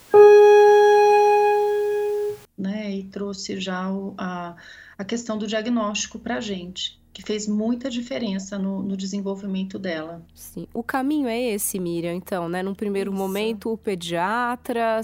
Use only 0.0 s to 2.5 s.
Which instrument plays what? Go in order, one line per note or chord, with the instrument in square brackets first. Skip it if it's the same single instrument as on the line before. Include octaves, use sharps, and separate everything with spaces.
[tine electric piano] G#4 [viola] G#5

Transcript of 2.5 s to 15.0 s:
né? E trouxe já o, a, a questão do diagnóstico para a gente que fez muita diferença no, no, desenvolvimento dela. Sim. O caminho é esse, Miriam, então, né? Num primeiro Isso. momento, o pediatra,